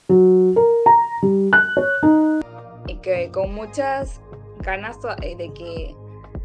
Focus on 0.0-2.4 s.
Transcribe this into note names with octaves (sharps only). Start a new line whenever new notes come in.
F#3
A#4
A#5
G3
F#6
C#5
D#4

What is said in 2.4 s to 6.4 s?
y que con muchas ganas de que